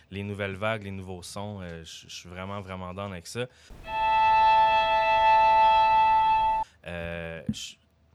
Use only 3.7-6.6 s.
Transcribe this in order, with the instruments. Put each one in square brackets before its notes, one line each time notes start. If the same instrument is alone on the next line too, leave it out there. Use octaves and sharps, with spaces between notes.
[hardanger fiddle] E5 A5